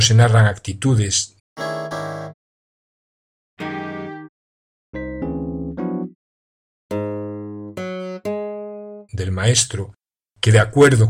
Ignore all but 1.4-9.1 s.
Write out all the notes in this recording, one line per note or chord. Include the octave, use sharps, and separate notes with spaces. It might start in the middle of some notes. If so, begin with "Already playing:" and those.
D#3 A3 C#4 D4 E4 G#4
G#2 D#3 C#4 D4 E4 G4
F#2 D#3 G#3 D#4 G4 G#5
C2 D#4 C5 B6
D2 E3 C4 C#4 G#4
F3 F#3 B3 D4 E4 F#4
G#2
F#3
G#3